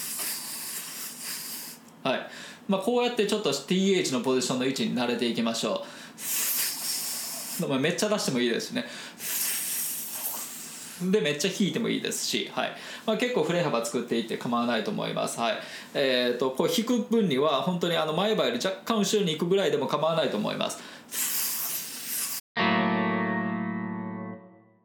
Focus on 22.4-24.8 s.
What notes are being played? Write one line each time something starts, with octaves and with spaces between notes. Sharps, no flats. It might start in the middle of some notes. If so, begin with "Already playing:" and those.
A2 F#3 A3 A#3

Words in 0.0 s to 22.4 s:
はい まあ、こうやってちょっと TH のポジションの位置に慣れていきましょ う。まあめっちゃ出してもいいですしね。でめっちゃ引いてもいいですし、はい。まあ、結構振れ幅作っていって構わないと思います、はい。えー、とこう引く分には本当にあの前歯より若干後ろに行くぐらいでも構わないと思います。